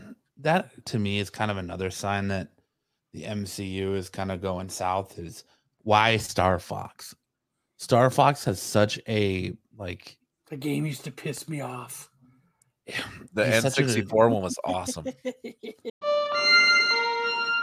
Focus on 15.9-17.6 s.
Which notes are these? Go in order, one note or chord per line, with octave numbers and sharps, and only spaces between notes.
D5
F6 C7
A#4
F6